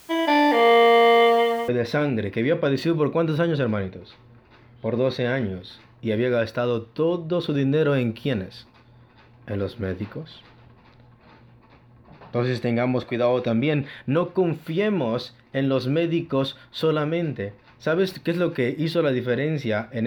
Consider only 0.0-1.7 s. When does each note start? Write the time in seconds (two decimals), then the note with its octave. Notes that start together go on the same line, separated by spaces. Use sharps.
0.10 E4
0.27 D4
0.52 A#3